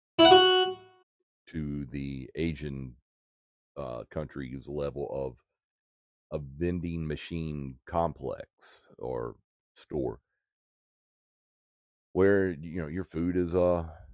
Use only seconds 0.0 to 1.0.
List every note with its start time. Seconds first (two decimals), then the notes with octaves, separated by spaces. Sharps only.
0.19 E4
0.25 F#5
0.31 F#4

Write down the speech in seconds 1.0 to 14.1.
to the Asian uh, countries level of a vending machine complex or store where you know your food is uh